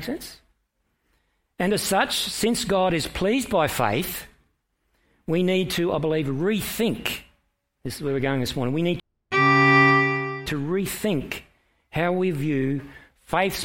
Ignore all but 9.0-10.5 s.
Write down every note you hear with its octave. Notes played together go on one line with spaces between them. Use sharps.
C#3 G4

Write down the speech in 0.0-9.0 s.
sense? And as such, since God is pleased by faith, we need to, I believe, rethink. This is where we're going this morning. We need